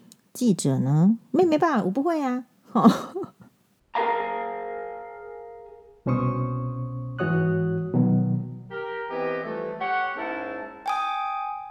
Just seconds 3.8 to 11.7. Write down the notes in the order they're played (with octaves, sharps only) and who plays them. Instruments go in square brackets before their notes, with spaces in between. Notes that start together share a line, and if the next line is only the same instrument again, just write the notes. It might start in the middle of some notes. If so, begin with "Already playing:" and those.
[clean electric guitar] G#4 A#4 B4 E5 F5 A#5
[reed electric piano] C2 B2 C#4 C5 C#6 D#6
G#2 E3 F#4 C#5 D#6 F#6
B2 D#3 F#3
[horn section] G4 A#4
E3 B3 C4 G4 D#5
E3 F3 G3 A3
G4 C#5 F#5
G#2 A#3 C#4 E4 A5
[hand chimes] G5 G#5 D#6